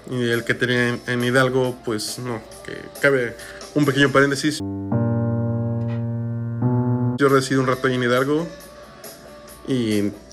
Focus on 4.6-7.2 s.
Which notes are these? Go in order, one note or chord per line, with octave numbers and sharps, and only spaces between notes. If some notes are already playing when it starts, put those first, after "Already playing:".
Already playing: G2
A#2
B2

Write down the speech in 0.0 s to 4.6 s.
Y el que tenía en, Hidalgo, pues no. Que cabe un pequeño paréntesis.